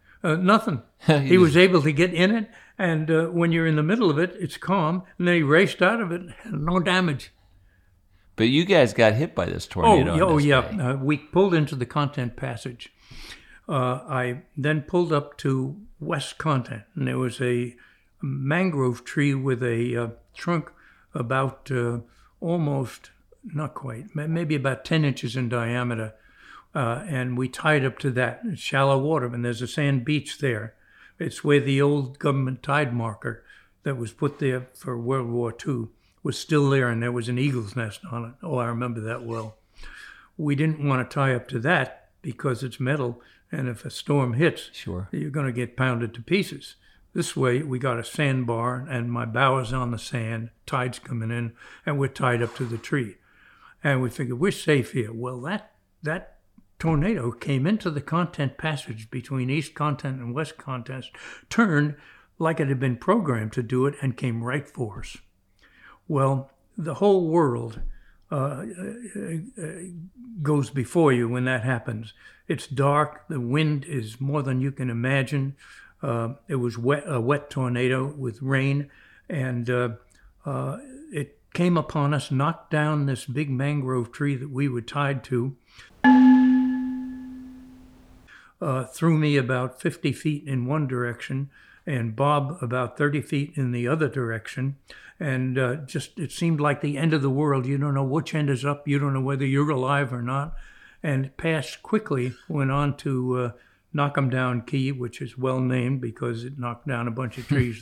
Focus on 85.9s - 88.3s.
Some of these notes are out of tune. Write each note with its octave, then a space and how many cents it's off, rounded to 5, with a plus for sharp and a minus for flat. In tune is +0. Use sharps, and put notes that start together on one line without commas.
C4 -35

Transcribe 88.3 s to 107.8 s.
uh, threw me about 50 feet in one direction, and Bob about 30 feet in the other direction. And uh, just it seemed like the end of the world. You don't know which end is up. You don't know whether you're alive or not. And it passed quickly, went on to uh, Knock'em Down Key, which is well named because it knocked down a bunch of trees